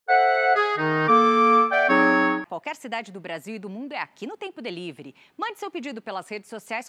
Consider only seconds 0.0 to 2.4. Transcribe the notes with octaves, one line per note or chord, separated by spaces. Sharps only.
A4 C5 E5 F#5
G#4
D#3 D#4
A#3 A4 D6
D5 E5 F#5 G5
F#3 C4 D#4 G#4 C#5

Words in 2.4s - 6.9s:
qualquer cidade do Brasil e do mundo é aqui no Tempo Delivery. Mande seu pedido pelas redes sociais